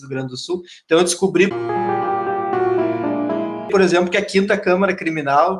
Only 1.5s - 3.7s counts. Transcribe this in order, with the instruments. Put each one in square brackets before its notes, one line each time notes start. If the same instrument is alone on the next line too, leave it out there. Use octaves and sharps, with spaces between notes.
[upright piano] A#2
[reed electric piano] G#4
[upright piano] G3
[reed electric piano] G4
[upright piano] A#2
[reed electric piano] G4
[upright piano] A#2 [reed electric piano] G4
[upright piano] A#2 [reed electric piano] F#4
[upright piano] A#3 [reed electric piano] E4
[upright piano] G#3 [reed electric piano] D4
[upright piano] G#3 [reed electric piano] E4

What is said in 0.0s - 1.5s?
Rio Grande do Sul. Então eu descobri,